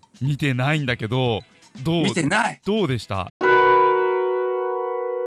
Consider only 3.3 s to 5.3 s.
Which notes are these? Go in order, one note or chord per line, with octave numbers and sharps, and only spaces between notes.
F#4 A#4 B4